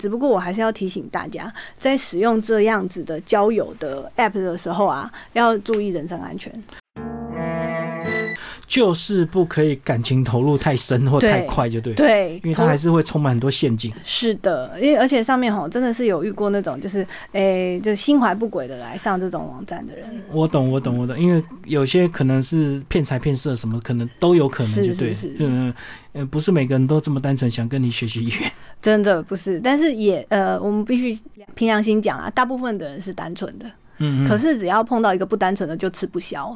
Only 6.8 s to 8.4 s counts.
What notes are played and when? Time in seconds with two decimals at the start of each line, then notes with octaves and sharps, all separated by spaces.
6.96 D2 A#3
7.33 E3
8.05 A3 F4 B6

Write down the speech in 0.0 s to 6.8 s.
只不过我还是要提醒大家，在使用这样子的交友的 app 的时候啊，要注意人身安全，